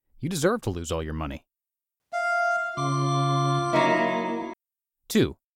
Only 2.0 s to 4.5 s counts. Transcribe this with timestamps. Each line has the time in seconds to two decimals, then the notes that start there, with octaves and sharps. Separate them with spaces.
2.13 E5 F5
2.77 C#3 F4 C6 D6
3.73 F#3 A#3 D#4 E4